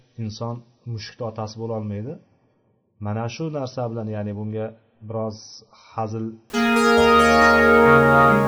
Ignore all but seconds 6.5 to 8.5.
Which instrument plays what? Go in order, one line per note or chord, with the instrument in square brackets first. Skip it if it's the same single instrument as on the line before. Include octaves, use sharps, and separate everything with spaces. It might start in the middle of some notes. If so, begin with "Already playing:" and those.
[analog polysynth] A#3 G#4
A#4
D#2 D#5
C#5
D#2 C#5
C#3
G#3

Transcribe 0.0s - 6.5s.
inson mushukni otasi bo'lolmaydi. Mana shu narsa bilan ya'ni bunga biroz hazil